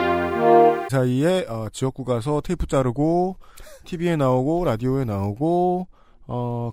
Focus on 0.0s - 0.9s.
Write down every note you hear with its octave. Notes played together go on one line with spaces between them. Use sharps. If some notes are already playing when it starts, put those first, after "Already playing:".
Already playing: F2 F4 G4
D#3 A#3 F4